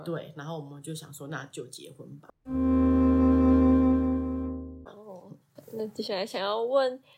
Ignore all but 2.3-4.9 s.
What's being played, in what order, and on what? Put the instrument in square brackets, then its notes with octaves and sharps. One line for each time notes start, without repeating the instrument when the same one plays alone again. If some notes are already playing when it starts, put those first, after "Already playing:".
[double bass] D#2 C4